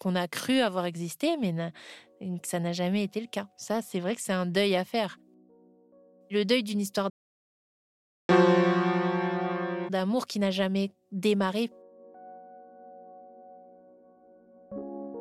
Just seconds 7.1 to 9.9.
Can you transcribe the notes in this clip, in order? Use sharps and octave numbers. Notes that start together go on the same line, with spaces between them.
F3 F#3 F#4 C5